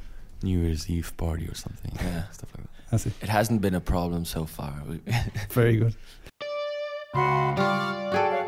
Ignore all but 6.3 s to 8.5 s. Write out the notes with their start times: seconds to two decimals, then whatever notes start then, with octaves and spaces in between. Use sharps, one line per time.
6.42 D5
7.14 C#2 F#4 B5 C6
7.57 G3 F4 D5 C#6 D6 F6
8.12 F#4 G#4 A4 F#5 G5
8.29 C#5 F5 F#5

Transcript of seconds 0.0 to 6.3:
New Year's Eve party or something. Yeah. stuff like that. It hasn't been a problem so far. Very good.